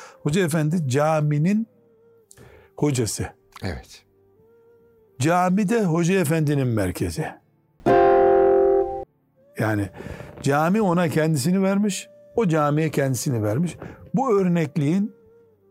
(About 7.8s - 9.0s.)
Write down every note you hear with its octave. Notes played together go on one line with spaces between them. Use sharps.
F4 G4 C5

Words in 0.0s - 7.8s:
Hoca Efendi caminin hocası. Evet. Camide Hoca Efendi'nin merkezi.